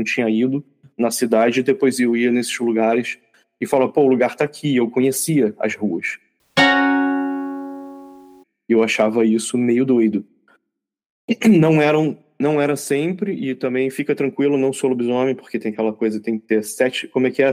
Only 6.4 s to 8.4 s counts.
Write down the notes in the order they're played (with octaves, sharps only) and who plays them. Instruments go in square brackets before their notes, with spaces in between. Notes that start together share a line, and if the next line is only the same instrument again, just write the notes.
[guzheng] C#4 F#4 F#5 A#5